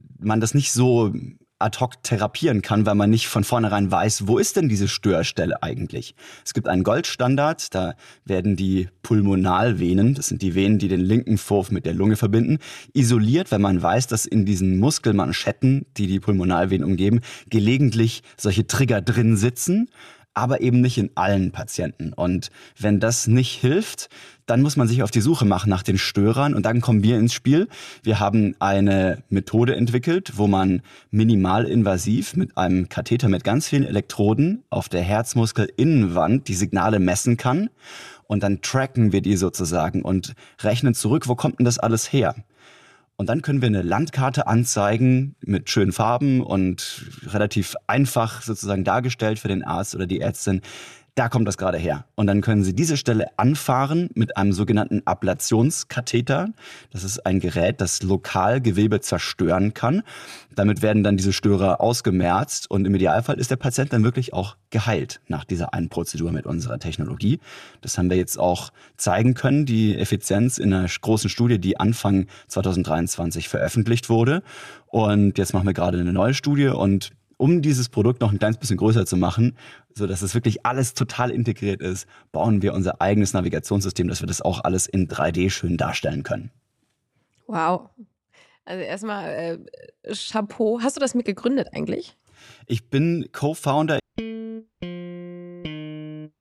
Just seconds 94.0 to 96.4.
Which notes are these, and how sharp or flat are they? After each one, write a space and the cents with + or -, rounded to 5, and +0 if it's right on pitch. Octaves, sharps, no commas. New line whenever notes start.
A3 +25
F3 +10
D#3 -25